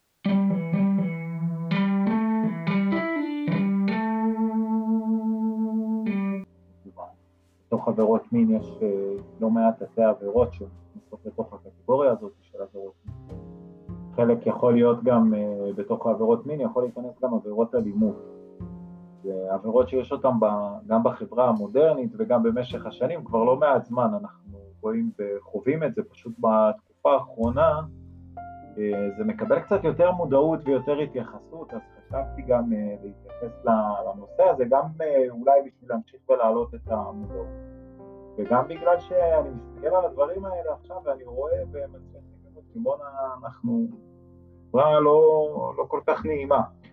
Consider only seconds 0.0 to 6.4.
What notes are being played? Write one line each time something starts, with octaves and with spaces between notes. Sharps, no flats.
G3
E3
G3
E3
G3
A3
E3
G3
E4
D4
E3
G3
A3
G3